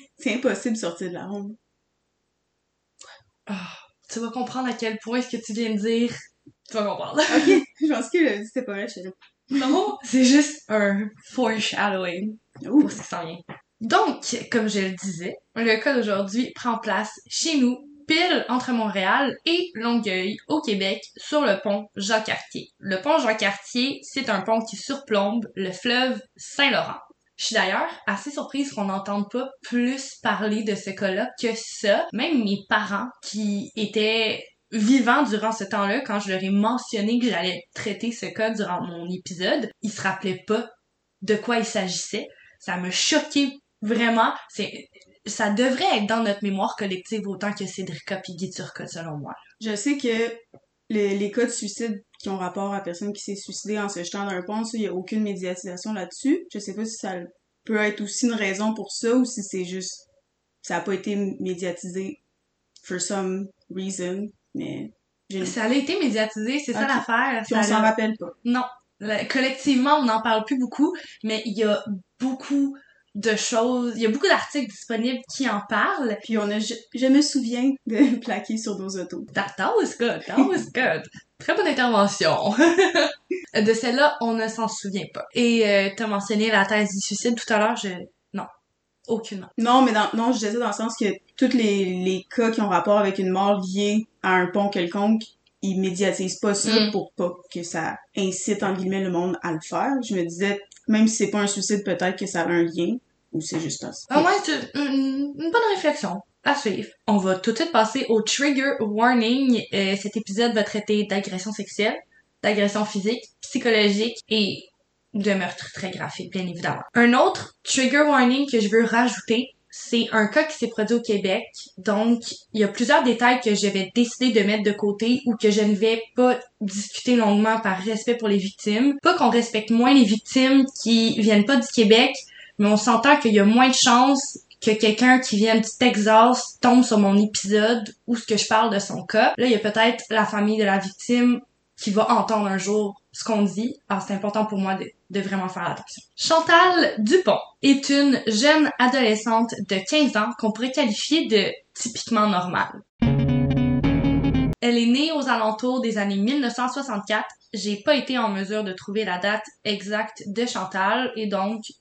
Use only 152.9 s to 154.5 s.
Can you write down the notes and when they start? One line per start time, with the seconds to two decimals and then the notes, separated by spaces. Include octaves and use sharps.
153.02 E1 D#2 C#3 A#3
153.19 A#3
153.28 B3
153.50 C4
153.57 B3
153.83 E1 D#2 C#3 C#4
154.04 C#4
154.24 C#4
154.34 C4